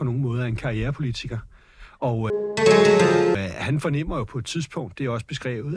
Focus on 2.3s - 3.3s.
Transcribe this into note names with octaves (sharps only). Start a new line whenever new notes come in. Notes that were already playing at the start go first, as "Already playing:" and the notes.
Already playing: G#3
A3
F#3 G#3
F#3
F3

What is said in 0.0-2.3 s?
nogen måde er en karrierepolitiker. Og